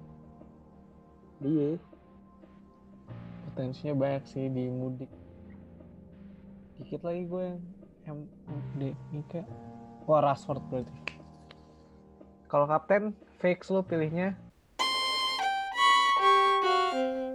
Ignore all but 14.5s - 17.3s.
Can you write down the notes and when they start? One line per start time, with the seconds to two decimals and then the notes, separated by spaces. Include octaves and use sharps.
14.80 C6
15.42 G5
15.74 B5 C#6
16.20 G4 C#6
16.62 F#4 F5
16.95 C4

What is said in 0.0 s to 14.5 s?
iya Potensinya banyak sih di mudik. Dikit lagi gue yang yang D. Ini kayak. Wah Rashford berarti. Kalau kapten, fix lu pilihnya